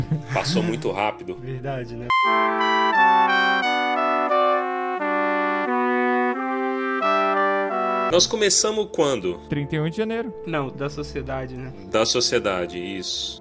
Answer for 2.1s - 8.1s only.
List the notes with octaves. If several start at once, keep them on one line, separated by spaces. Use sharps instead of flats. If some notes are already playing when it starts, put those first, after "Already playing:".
Already playing: C6
A3 E4 G4
B5
G3 C4 F#4 A5
G5
B3 D4 F#4 F#5
E5
C4 F#4 D5
G3 D4 F#4
B3 F#4
C4 G4
G3 D4 G4 E5
D5
G3 B3 F#4 E5